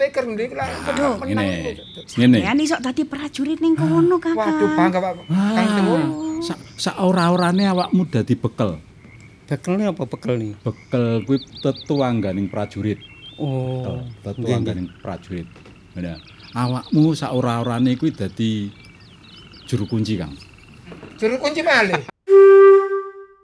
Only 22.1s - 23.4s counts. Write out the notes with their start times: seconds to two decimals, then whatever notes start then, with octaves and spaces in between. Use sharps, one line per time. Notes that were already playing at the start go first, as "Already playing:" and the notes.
22.29 G4